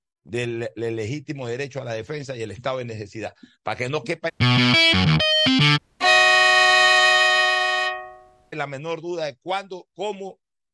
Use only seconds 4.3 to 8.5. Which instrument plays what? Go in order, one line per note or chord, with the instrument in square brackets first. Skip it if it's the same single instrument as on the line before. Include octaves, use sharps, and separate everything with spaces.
[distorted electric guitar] B2
B2
E4
F#2
D#2
D#5
C4
D3
[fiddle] F#4 D#5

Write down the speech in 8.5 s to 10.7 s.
en la menor duda de cuándo, cómo